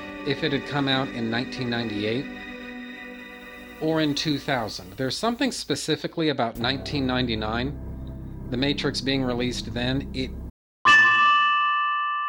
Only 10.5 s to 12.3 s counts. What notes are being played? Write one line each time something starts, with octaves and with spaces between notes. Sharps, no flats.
C6 D6 A6 E7 F#7